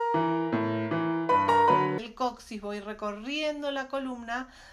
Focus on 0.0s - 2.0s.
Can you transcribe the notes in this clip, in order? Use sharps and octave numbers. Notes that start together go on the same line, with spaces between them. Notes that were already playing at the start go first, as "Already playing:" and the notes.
Already playing: A#4 A#5
E3
A2
E3
G2 B4 B5
A#4 A#5
D3 F#3 B4 B5